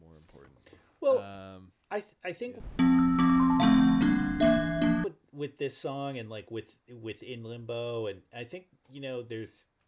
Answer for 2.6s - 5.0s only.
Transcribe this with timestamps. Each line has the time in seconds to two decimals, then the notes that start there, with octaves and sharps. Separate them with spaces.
2.79 F3 C4
2.99 E6
3.19 F3 C4 D6
3.29 D6
3.40 C6
3.50 A5
3.60 D3 F3 A3 C4 F5
4.01 D3 G3 A#3 D4
4.40 E3 A#3 D4 E5
4.82 F3 A#3 D4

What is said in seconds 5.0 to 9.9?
with with this song and like with with in limbo and I think you know there's